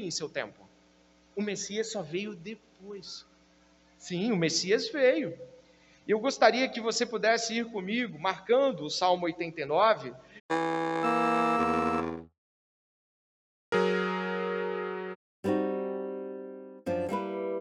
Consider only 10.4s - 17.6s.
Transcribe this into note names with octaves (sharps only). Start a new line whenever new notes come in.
E3
A#3 E6
E2
F#3 G#4 A#4
G3 B3 C4 D#4 F#4
F#2 F3 D4
G3 A#3 E4 B4